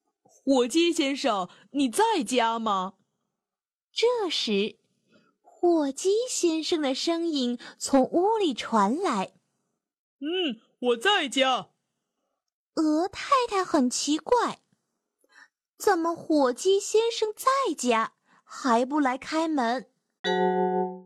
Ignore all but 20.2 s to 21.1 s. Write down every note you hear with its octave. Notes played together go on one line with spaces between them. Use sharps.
F#3 F#4 G#4 C5 F#5 A5